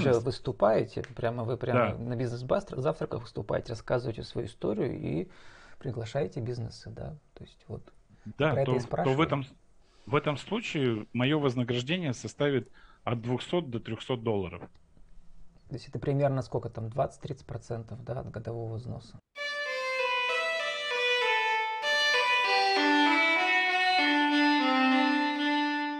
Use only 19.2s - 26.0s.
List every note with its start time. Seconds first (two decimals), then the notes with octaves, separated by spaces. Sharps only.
19.37 D5
19.67 C5
19.99 B4
20.29 E5
20.60 D5
20.91 B4
21.22 A4
21.83 D5
22.14 B4
22.45 G4
22.76 D4
23.06 E4
23.37 F#4
23.68 F#4
23.98 D4
24.30 D4
24.61 C4
24.91 D4
25.37 D4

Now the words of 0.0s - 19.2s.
вы же выступаете, прямо вы прямо да. на бизнес-завтраках выступаете, рассказываете свою историю и приглашаете бизнесы, да. То есть вот да, то, то в этом в этом случае мое вознаграждение составит от 200 до 300 долларов. То есть это примерно сколько там, 20-30% да, от годового взноса?